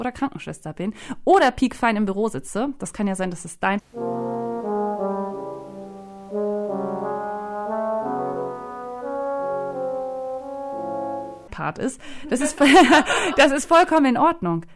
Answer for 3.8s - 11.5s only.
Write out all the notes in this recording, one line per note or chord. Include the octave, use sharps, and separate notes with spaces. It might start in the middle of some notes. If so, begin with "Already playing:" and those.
C3 F3 A#3
G#3
G3
C#3 E3 G3
G3
G#3
C#3 F#3 G3
G#3
A3
C#3 F#3 B3
B3
C#4
C#3 F#3
C4
C#4
A2 F3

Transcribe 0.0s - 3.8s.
oder Krankenschwester bin oder piekfein im Büro sitze, das kann ja sein, dass es dein